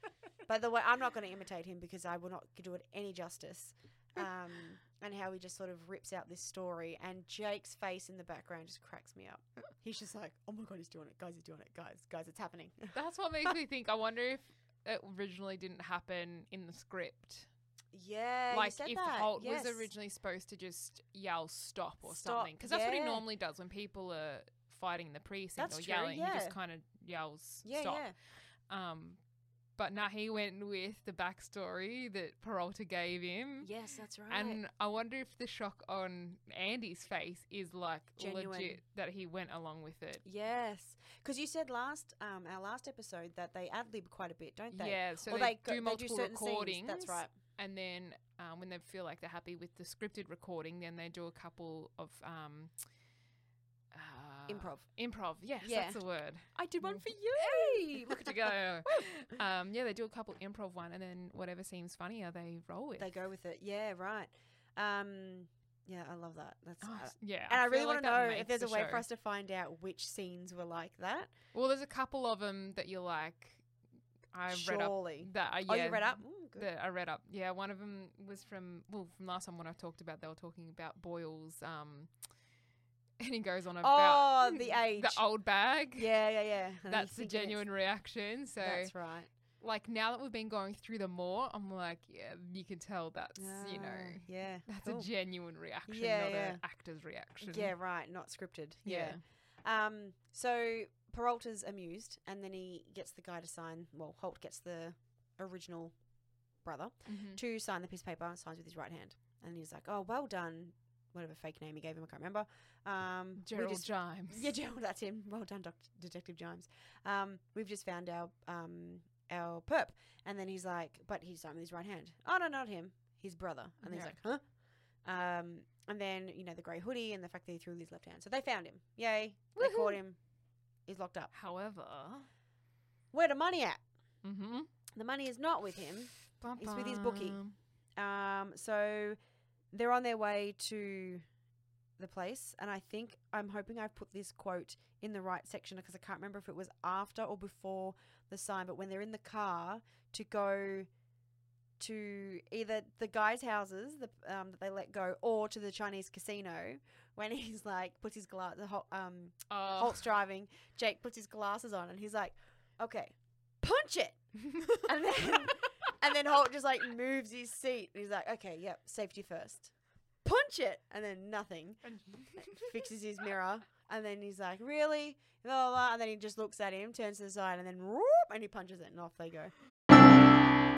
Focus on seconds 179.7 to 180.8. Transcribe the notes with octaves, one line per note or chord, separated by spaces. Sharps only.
C2 D4 E6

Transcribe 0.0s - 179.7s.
By the way, I'm not going to imitate him because I will not do it any justice. Um, and how he just sort of rips out this story, and Jake's face in the background just cracks me up. He's just like, "Oh my god, he's doing it, guys! He's doing it, guys! Guys, it's happening." That's what makes me think. I wonder if it originally didn't happen in the script. Yeah, like if that. Holt yes. was originally supposed to just yell stop or Stop, something, because that's what he normally does when people are fighting in the precinct That's or true, yelling. He just kind of yells yeah, stop. yeah, Um, but now he went with the backstory that Peralta gave him. yes, that's right. And I wonder if the shock on Andy's face is like Genuine. legit that he went along with it. yes, because you said last um our last episode that they ad lib quite a bit, don't they? Yeah, so Or they, go- do multiple certain scenes, recordings. That's right. And then um, when they feel like they're happy with the scripted recording, then they do a couple of um, uh, Improv. Improv, yes, Yeah. that's the word. I did one for you. Hey, look at you go. um, yeah, they do a couple improv one, and then whatever seems funnier, they roll with. They go with it. Yeah, right. Um, yeah, I love that. That's. Oh, uh, yeah, and I, really feel want to know if there's the a way show. for us to find out which scenes were like that. Well, there's a couple of them that you're like, I read up Surely. that. Uh, Oh, yeah, you read up? Ooh, good. that I read up. Yeah, one of them was from well from last time when I talked about they were talking about Boyle's um, and he goes on about Oh, the age. the old bag. Yeah, yeah, yeah. And That's the genuine reaction. So, That's right. like now that we've been going through them more, I'm like, yeah, you can tell that's you know Ah, yeah, that's cool. a genuine reaction, Yeah, not yeah. an actor's reaction. Yeah, right. Not scripted. yeah. Yeah. Um. So Peralta's amused, and then he gets the guy to sign. Well, Holt gets the original brother Mhm. to sign the piece of paper. Signs with his right hand, and he's like, "Oh, well done." Whatever fake name he gave him, I can't remember. Um, Gerald just- Jimes. Yeah, Gerald, that's him. Well done, Doc- Detective Jimes. Um, we've just found our um our perp, and then he's like, but he's signed with his right hand. Oh no, not him, his brother. And Yeah. he's like, huh? Um, and then you know the grey hoodie and the fact that he threw with his left hand. So they found him. Yay! They caught him. He's locked up. However, Where the money at? mm-hmm. The money is not with him. It's with his bookie. Um, so they're on their way to the place, and I think I'm hoping I've put this quote in the right section because I can't remember if it was after or before the sign. But when they're in the car to go to either the guys' houses the, um, that they let go, or to the Chinese casino, when he's like puts his glass, the um, Oh. Holt's driving, Jake puts his glasses on, and he's like, "Okay, punch it," and then and then Holt just like moves his seat. And he's like, okay, yep, safety first. Punch it, and then nothing. Fixes his mirror, and then he's like, really? Blah, blah, blah. And then he just looks at him, turns to the side, and then whoop, and he punches it, and off they go.